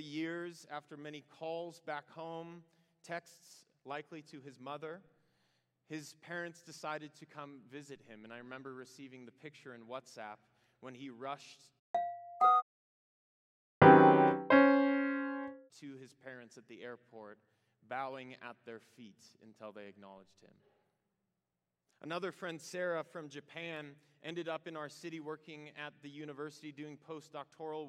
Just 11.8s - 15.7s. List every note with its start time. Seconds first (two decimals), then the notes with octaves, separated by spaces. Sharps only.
11.94 F5
12.41 B4 F#5 D#6
13.82 D#3 F#3 C4 C#4 G4 B4
14.50 C#4 C5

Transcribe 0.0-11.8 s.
years, after many calls back home, texts, likely to his mother. His parents decided to come visit him, and I remember receiving the picture in WhatsApp when he rushed